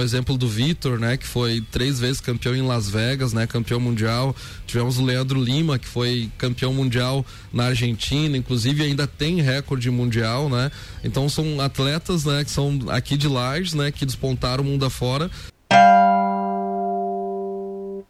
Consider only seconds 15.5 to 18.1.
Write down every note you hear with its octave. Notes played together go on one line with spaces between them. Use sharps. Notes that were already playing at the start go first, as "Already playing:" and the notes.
G3 F5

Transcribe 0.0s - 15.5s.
o exemplo do Vitor, né, que foi três vezes campeão em Las Vegas, né, campeão mundial. Tivemos o Leandro Lima, que foi campeão mundial na Argentina, inclusive ainda tem recorde mundial, né? Então são atletas, né, que são aqui de Lages, né, que despontaram mundo afora.